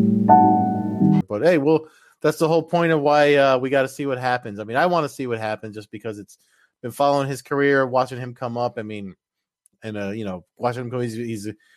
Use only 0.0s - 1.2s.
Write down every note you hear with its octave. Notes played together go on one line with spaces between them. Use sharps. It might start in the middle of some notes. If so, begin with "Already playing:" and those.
Already playing: A2 G3
F#5 A5
D#3 G3